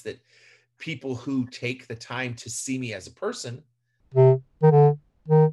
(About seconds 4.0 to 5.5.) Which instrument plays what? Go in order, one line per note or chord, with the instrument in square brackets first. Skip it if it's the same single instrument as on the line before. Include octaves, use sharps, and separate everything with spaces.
[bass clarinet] C3
D#3
D3
D#3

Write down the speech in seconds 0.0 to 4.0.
that people who take the time to see me as a person